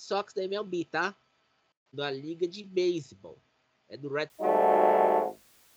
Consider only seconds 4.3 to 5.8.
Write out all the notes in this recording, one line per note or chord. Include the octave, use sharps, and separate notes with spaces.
G#1 G3 A3 D#4 F#4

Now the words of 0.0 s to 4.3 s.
Sox da MLB, tá? Da liga de beisebol. É do Red